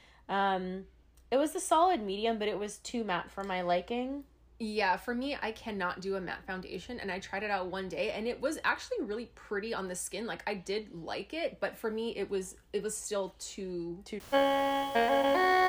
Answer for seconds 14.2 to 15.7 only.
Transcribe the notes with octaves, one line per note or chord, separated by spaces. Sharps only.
C#4
A#3
C#4
C#4
F#4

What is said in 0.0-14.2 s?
Um, it was a solid medium, but it was too matte for my liking. Yeah, for me, I cannot do a matte foundation, and I tried it out one day, and it was actually really pretty on the skin. Like I did like it, but for me, it was it was still too Too